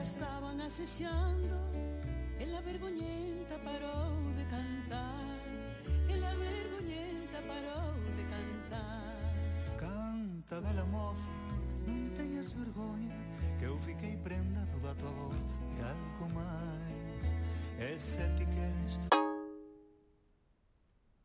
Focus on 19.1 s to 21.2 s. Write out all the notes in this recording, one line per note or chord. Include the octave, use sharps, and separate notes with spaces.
D#4 G#4 C#5